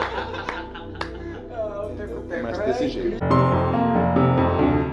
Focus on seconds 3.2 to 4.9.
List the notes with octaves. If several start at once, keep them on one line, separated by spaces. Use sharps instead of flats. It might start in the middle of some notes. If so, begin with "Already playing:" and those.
Already playing: F1
C3 C6
F2
A#3
F1
C3
F2
D2